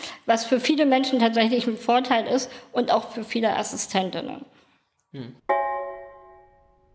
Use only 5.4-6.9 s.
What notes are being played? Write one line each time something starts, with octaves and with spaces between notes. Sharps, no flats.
F#4 C#5 E5 G#5